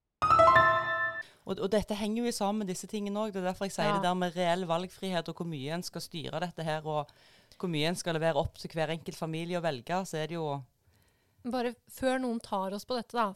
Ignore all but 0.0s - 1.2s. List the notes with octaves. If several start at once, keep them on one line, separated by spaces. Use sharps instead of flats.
D#6
E6
E5
C6
A6